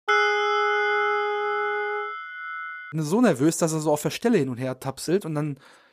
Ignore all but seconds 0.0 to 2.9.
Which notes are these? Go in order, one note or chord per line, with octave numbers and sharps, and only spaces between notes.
G#4 E6 F#6 C7